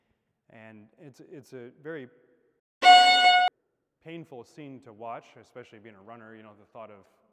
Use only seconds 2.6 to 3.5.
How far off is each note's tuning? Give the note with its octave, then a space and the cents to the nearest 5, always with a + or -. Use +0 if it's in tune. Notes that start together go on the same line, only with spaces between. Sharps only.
F#5 -25